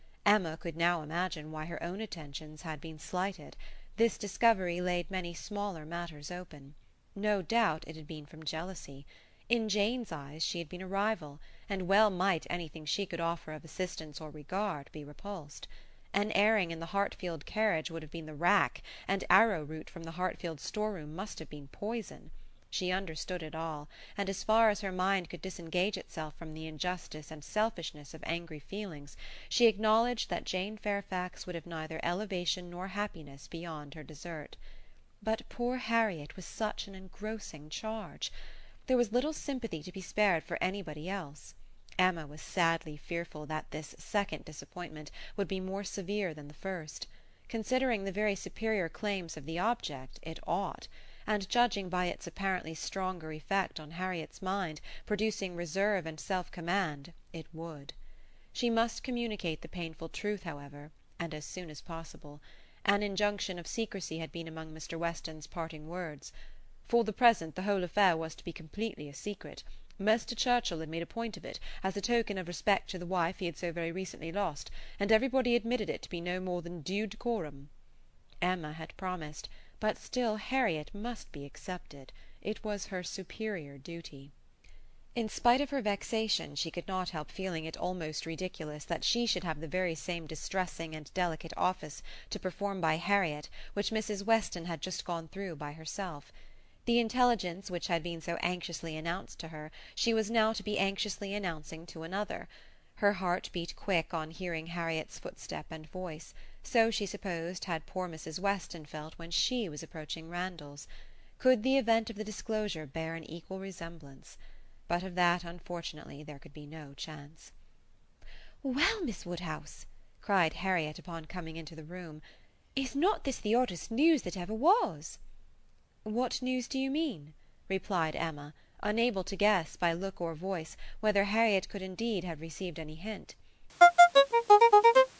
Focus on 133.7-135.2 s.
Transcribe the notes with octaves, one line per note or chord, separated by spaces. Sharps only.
F5
F5
C#5
A#4
G#4
A#4
G#4
A#4
C5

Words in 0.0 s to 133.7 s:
Emma could now imagine why her own attentions had been slighted; this discovery laid many smaller matters open. No doubt it had been from jealousy. In Jane's eyes she had been a rival, and well might anything she could offer of assistance or regard be repulsed. An airing in the Hartfield carriage would have been the rack, and arrowroot from the Hartfield storeroom must have been poison. She understood it all, and as far as her mind could disengage itself from the injustice and selfishness of angry feelings, she acknowledged that Jane Fairfax would have neither elevation nor happiness beyond her desert. But poor Harriet was such an engrossing charge! There was little sympathy to be spared for anybody else. Emma was sadly fearful that this second disappointment would be more severe than the first. Considering the very superior claims of the object, it ought and judging by its apparently stronger effect on Harriet's mind, producing reserve and self command, it would. She must communicate the painful truth, however, and as soon as possible. An injunction of secrecy had been among Mr. Weston's parting words. For the present the whole affair was to be completely a secret. Mr. Churchill had made a point of it, as a token of respect to the wife he had so very recently lost, and everybody admitted it to be no more than due decorum. Emma had promised, but still Harriet must be accepted; it was her superior duty. In spite of her vexation she could not help feeling it almost ridiculous that she should have the very same distressing and delicate office to perform by Harriet which Mrs. Weston had just gone through by herself. The intelligence which had been so anxiously announced to her she was now to be anxiously announcing to another. Her heart beat quick on hearing Harriet's footstep and voice; so, she supposed, had poor Mrs. Weston felt when she was approaching Randalls. Could the event of the disclosure bear an equal resemblance? But of that, unfortunately, there could be no chance. "Well, Miss Woodhouse," cried Harriet upon coming into the room, "is not this the oddest news that ever was?" "What news do you mean?" replied Emma unable to guess, by look or voice, whether Harriet could indeed have received any hint.